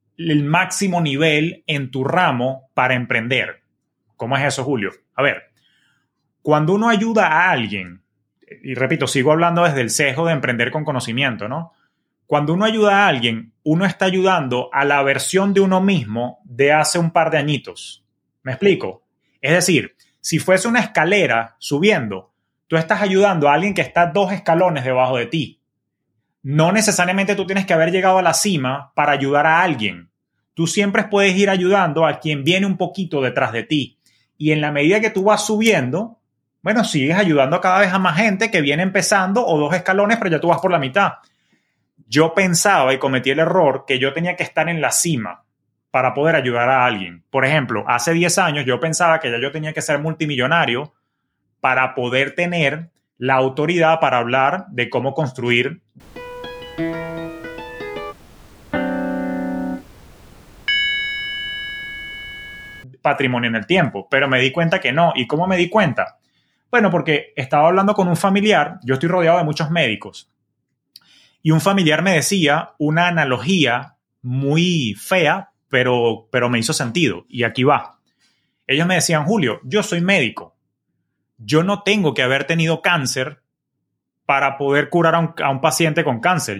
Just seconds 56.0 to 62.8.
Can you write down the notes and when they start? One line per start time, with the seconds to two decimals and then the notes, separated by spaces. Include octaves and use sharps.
56.16 B4
56.44 G#5
56.62 B5
56.78 E3
56.93 A#4
57.17 D#5
57.44 B4
57.58 A5
57.80 G#4
57.96 D5
58.74 F#3 C4 D4
60.68 G#6 C#7 F#7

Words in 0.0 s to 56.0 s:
el máximo nivel en tu ramo para emprender. ¿Cómo es eso, Julio? A ver, cuando uno ayuda a alguien, y repito, sigo hablando desde el sesgo de emprender con conocimiento, ¿no? Cuando uno ayuda a alguien, uno está ayudando a la versión de uno mismo de hace un par de añitos. ¿Me explico? Es decir, si fuese una escalera subiendo, tú estás ayudando a alguien que está dos escalones debajo de ti. No necesariamente tú tienes que haber llegado a la cima para ayudar a alguien. Tú siempre puedes ir ayudando a quien viene un poquito detrás de ti. Y en la medida que tú vas subiendo, bueno, sigues ayudando cada vez a más gente que viene empezando o dos escalones, pero ya tú vas por la mitad. Yo pensaba y cometí el error que yo tenía que estar en la cima para poder ayudar a alguien. Por ejemplo, hace 10 años yo pensaba que ya yo tenía que ser multimillonario para poder tener la autoridad para hablar de cómo construir